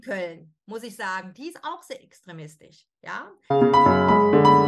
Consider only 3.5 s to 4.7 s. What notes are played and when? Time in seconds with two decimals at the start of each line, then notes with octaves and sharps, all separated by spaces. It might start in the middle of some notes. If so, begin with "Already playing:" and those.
Already playing: C#3 F5
3.61 C#3
3.74 B5
3.86 F#2
4.08 G#3 B5
4.33 D3
4.45 B5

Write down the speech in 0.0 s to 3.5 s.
Köln, muss ich sagen, die ist auch sehr extremistisch. Ja,